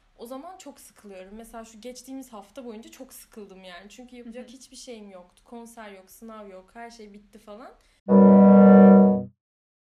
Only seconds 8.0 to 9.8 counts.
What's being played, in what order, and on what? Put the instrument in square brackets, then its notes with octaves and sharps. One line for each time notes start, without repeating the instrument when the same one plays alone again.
[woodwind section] F#2 B2 G3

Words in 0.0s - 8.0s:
o zaman çok sıkılıyorum. Mesela şu geçtiğimiz hafta boyunca çok sıkıldım yani. Çünkü yapacak Hı hiçbir şeyim yoktu. Konser yok, sınav yok, her şey bitti falan.